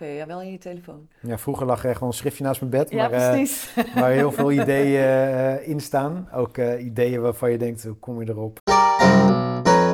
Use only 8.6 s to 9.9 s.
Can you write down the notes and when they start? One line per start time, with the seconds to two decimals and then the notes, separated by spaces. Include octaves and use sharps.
8.68 G3 A#4 D5
8.99 C2 F#2 G3 C4 F5 A#5
9.28 B1
9.66 F2 D#4 B4 C#5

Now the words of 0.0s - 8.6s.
Ja, wel in je telefoon. Ja, vroeger lag er gewoon een schriftje naast mijn bed, Ja, maar, eh, waar heel veel ideeën eh, in staan. Ook ideeën waarvan je denkt, hoe kom je erop?